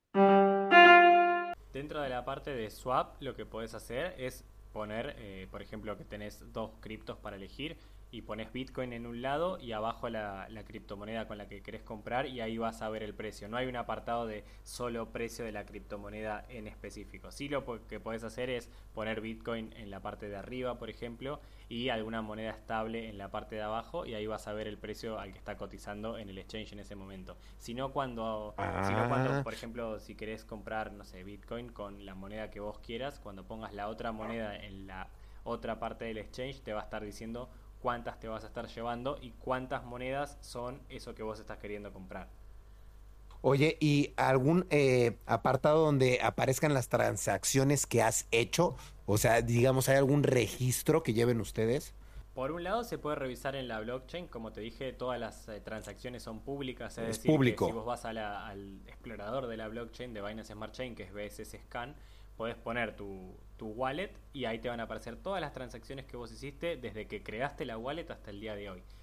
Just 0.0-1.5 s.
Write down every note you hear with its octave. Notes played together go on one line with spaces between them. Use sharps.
G3
F4